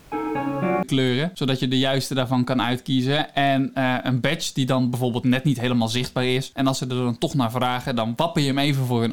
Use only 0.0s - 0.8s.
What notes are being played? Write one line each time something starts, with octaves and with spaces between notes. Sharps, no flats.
D#4 A4 G#5
C#3 C#4 C#5 G#5
F#3 F4 F#4 D5